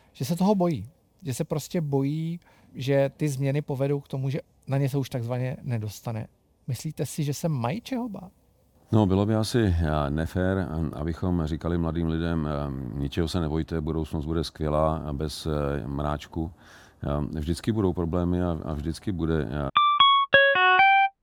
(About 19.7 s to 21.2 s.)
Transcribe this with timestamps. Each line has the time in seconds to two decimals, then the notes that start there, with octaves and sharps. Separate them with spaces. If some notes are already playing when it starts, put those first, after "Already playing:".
19.77 D6
20.00 C#6
20.34 C#5
20.55 F#4
20.79 G5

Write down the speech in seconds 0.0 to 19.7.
že se toho bojí. Že se prostě bojí, že ty změny povedou k tomu, že na ně se už takzvaně nedostane. Myslíte si, že se mají čeho bát? No, bylo by asi eh, nefér, abychom říkali mladým lidem, eh, ničeho se nebojte, budoucnost bude skvělá bez mráčku. Vždycky budou problémy a vždycky bude